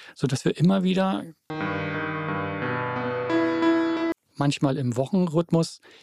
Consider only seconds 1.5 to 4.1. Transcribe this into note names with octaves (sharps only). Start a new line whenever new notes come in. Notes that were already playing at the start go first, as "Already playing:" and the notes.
Already playing: D#3
G2
D#3
G2
B2
B3
E4
E4
E4